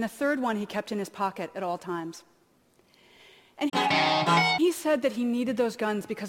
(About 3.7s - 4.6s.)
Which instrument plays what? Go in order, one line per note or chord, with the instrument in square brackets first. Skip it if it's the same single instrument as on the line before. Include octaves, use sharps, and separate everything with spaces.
[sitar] F#2 B3 G#4
[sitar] F#2 [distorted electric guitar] D#3
[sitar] C#3 E3 A3
[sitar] A#4 [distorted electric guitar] F#5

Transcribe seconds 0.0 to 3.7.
the third one he kept in his pocket at all times. And